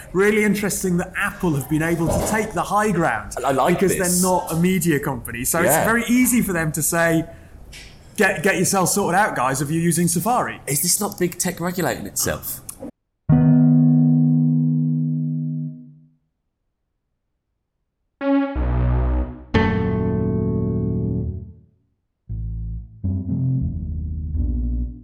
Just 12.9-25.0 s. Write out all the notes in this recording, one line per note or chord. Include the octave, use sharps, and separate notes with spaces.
D#3 B3
C#4
B1
D#1 F#2 A3
A1
F#2 G3 C4
C3 F3 A3 C4
F#1 D#2
A#1 B3 D4